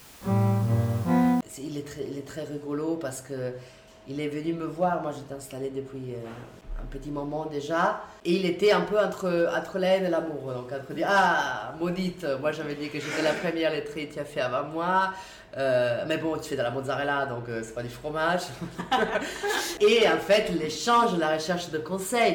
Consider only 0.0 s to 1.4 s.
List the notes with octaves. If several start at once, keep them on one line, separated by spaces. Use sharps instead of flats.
A2 G3
G2 A#2
F3 B3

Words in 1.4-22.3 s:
C'est- Il est, très, il est très rigolo parce que il est venu me voir. Moi, j'étais installée depuis un petit moment déjà. Et il était un peu entre, entre la et l'amour. Donc, entre dire Ah, maudite, moi j'avais dit que j'étais la première lettrée, tu as fait avant moi. Euh, mais bon, tu fais de la mozzarella, donc euh, c'est pas du fromage. et en fait, l'échange, la recherche de conseils.